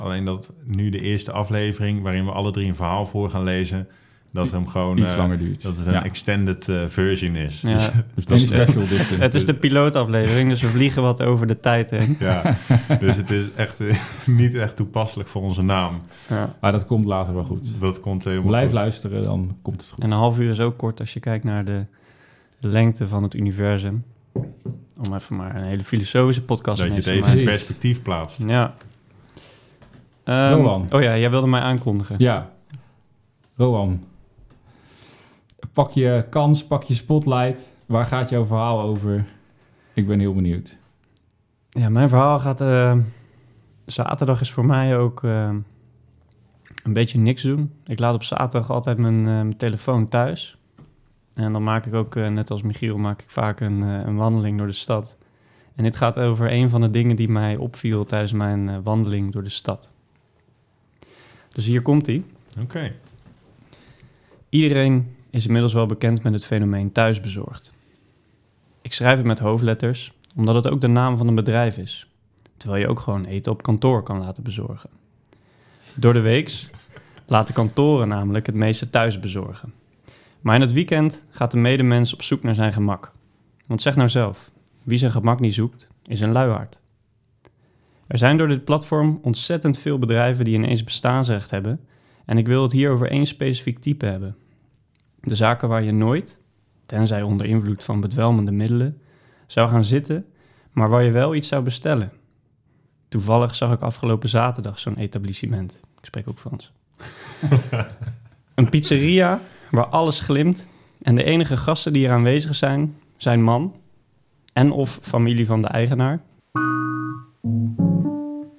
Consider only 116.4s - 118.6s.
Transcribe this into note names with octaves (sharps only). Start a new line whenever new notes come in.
B2 D#4 C#6 D#6 F#6
A2 A#3
G#2 D#3 F3 G#3 C#4
D4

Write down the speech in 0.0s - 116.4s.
Alleen dat nu de eerste aflevering, waarin we alle drie een verhaal voor gaan lezen, dat hem gewoon Iets eh, langer duurt. dat het een Ja. extended eh, version is. Ja. Dus, Dus dat is special dit. Het is de pilootaflevering, dus we vliegen wat over de tijd heen. ja, dus het is echt eh, niet echt toepasselijk voor onze naam. Ja. Maar dat komt later wel goed. Dat komt helemaal Blijf goed. luisteren, dan komt het goed. En een half uur is ook kort als je kijkt naar de lengte van het universum. Om even maar een hele filosofische podcast Dat je het te even in perspectief plaatst. maken. Ja. Ehm, Rowan. oh ja, jij wilde mij aankondigen. Ja. Rowan. Pak je kans, pak je spotlight. Waar gaat jouw verhaal over? Ik ben heel benieuwd. Ja, mijn verhaal gaat... eh, zaterdag is voor mij ook eh, een beetje niks doen. Ik laat op zaterdag altijd mijn, eh, mijn telefoon thuis. En dan maak ik ook, eh, net als Michiel, maak ik vaak een, eh, een wandeling door de stad. En dit gaat over een van de dingen die mij opviel tijdens mijn eh, wandeling door de stad. Dus hier komt hij. Oké. Iedereen is inmiddels wel bekend met het fenomeen thuisbezorgd. Ik schrijf het met hoofdletters, omdat het ook de naam van een bedrijf is. Terwijl je ook gewoon eten op kantoor kan laten bezorgen. Door de weeks laten kantoren namelijk het meeste thuis bezorgen. Maar in het weekend gaat de medemens op zoek naar zijn gemak. Want zeg nou zelf, wie zijn gemak niet zoekt, is een luiaard. Er zijn door dit platform ontzettend veel bedrijven die ineens bestaansrecht hebben. En ik wil het hier over één specifiek type hebben. De zaken waar je nooit, tenzij onder invloed van bedwelmende middelen, zou gaan zitten, maar waar je wel iets zou bestellen. Toevallig zag ik afgelopen zaterdag zo'n etablissement. Ik spreek ook Frans. een pizzeria waar alles glimt en de enige gasten die er aanwezig zijn, zijn man en of familie van de eigenaar,